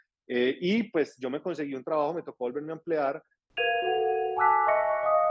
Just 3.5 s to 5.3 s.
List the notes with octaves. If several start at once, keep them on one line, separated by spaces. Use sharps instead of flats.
A#4 B4 F5 G#6 D#7 F7
F#4 A4 F#5
G#5 A5 D6 E6 F#6 B6
D#5 E5 C#6 A#6 C#7
D#5 F5 D#6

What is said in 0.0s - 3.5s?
Eh, y pues yo me conseguí un trabajo, me tocó volverme a emplear